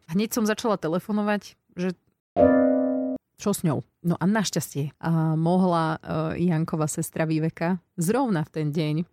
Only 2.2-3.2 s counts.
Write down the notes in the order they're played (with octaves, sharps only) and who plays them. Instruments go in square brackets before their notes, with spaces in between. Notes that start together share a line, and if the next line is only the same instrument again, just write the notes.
[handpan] C4 B4 D5 D#5 F5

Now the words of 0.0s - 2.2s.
Hneď som začala telefonovať, že